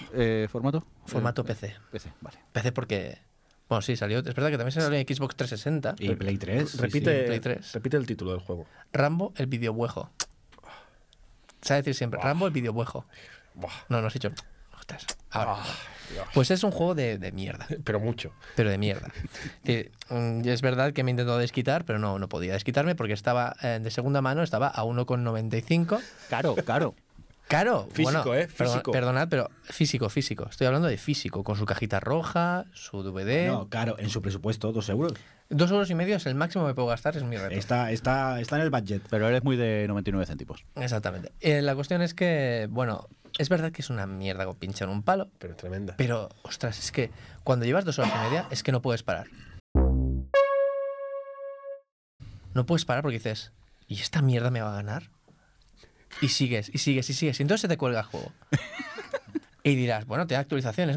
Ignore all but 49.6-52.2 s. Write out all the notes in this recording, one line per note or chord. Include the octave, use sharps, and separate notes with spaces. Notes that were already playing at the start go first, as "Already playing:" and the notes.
C2
C#5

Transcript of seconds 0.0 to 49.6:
Eh, ¿Formato? Formato Eh, PC. PC, vale. PC porque... Bueno, sí, salió. Es verdad que también salió en Xbox 360. Y Play 3. sí, Repite, sí, Play 3. repite el título del juego. Rambo, el videojuego. Se va a decir siempre, Buah. Rambo, el videojuego. Buah. No, no has dicho... Ostras, ahora. Ah. Pues es un juego de, de mierda. Pero mucho. pero de mierda. Es mm, es verdad que me he intentado desquitar, pero no, no podía desquitarme porque estaba eh, de segunda mano, estaba a 1,95. Caro, caro. Caro, Físico, bueno, ¿eh? Físico. perdonad, pero físico, físico. Estoy hablando de físico, con su cajita roja, su DVD. No, claro, en su presupuesto, dos euros. Dos euros y medio es el máximo que me puedo gastar, es mi reto. Está, está, está en el budget. Pero eres muy de 99 céntimos. Exactamente. Eh, la cuestión es que, bueno, es verdad que es una mierda con pinchar un palo, Pero tremenda. pero, ostras, es que cuando llevas dos horas y media, es que no puedes parar.